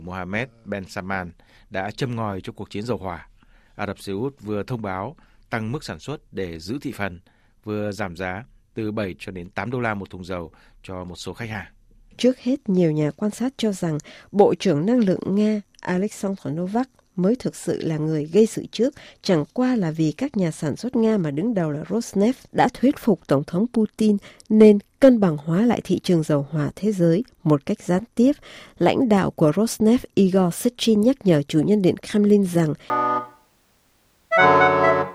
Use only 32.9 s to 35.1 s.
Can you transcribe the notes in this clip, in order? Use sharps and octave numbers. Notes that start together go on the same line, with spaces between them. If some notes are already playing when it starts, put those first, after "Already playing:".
Already playing: B2 B3 D4
E5
F#2 D3 F#3 F#5
F#5
E5